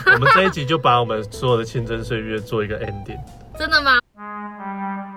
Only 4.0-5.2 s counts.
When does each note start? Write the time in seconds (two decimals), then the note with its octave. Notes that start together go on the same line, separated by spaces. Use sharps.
4.17 G#3
4.58 G3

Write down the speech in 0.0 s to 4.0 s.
我们这一集就把我们所有的青春岁月做一个 ending。真的吗？